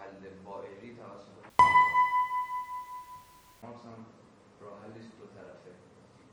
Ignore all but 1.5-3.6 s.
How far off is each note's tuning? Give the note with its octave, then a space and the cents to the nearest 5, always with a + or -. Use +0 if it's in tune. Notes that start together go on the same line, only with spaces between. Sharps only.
B5 +15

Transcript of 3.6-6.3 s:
مارکس هم راه حل دو طرفه.